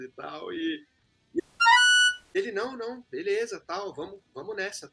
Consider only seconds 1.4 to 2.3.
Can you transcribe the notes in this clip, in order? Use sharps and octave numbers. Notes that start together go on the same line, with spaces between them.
F6
A#5
B5
F#6